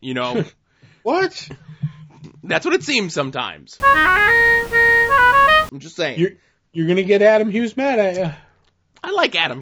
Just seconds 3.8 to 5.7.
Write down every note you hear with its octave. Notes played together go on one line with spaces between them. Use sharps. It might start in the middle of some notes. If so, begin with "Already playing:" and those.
C#5
D#4
F#4
G#4
A#4
A#4
C#5
B4
C#5
D#5